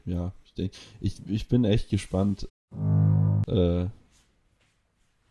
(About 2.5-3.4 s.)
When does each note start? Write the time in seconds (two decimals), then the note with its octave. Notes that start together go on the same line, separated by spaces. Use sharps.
2.72 G#1